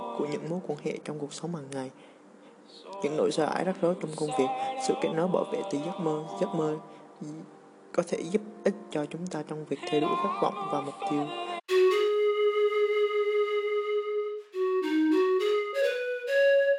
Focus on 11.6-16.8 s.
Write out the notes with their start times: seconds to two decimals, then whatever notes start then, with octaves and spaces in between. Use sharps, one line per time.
11.69 F#4
11.91 G#4
14.53 F#4
14.82 D#4
15.11 F#4
15.40 G#4
15.74 C#5
15.83 B4
16.27 C#5